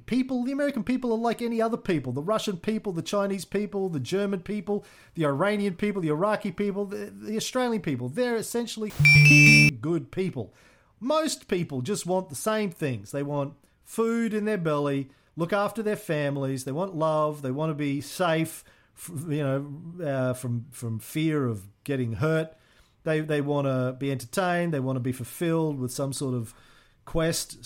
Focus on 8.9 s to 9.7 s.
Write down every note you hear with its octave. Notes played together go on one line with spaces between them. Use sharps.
D3
D7
D3
E7
D4
A3 D7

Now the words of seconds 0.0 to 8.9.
people. The American people are like any other people: the Russian people, the Chinese people, the German people, the Iranian people, the Iraqi people, the, the Australian people. They're essentially